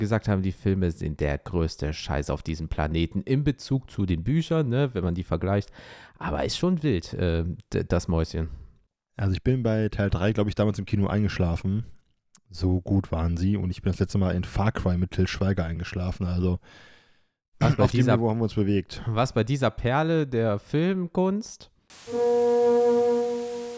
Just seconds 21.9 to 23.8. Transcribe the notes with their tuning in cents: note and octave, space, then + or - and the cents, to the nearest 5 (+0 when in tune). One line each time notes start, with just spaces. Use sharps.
A#3 +45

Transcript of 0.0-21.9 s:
gesagt haben, die Filme sind der größte Scheiß auf diesem Planeten in Bezug zu den Büchern, ne, wenn man die vergleicht. Aber ist schon wild, äh, das Mäuschen. Also ich bin bei Teil 3, glaube ich, damals im Kino eingeschlafen. So gut waren sie. Und ich bin das letzte Mal in Far Cry mit Till Schweiger eingeschlafen. Also was auf dieser, dem Niveau haben wir uns bewegt. Was bei dieser Perle der Filmkunst?